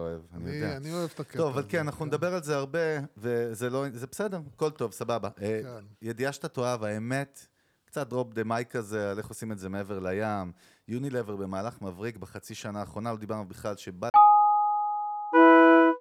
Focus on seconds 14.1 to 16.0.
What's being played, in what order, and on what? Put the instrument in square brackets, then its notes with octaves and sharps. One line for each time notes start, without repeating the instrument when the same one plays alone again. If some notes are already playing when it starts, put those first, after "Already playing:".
[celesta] G#5 D#6
[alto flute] E4 [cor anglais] B4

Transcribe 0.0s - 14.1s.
אוהב, אני יודע. אני אוהב את הקטע טוב, אבל כן, אנחנו כן. נדבר על זה הרבה, וזה לא, זה בסדר, הכל טוב, סבבה. אה, כן. ידיעה שאתה תאהב, האמת, קצת drop the mic כזה, על איך עושים את זה מעבר לים. יונילבר במהלך מבריק בחצי שנה האחרונה, לא דיברנו בכלל, שבא